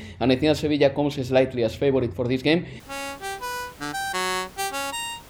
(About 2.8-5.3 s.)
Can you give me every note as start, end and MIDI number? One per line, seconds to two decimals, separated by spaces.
2.89 3.13 61
3.22 3.35 67
3.41 3.67 71
3.81 3.89 50
3.94 4.10 79
4.14 4.41 54
4.58 4.68 67
4.73 4.90 61
4.92 5.15 82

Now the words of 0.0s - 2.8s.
And I think Sevilla comes slightly as favorite for this game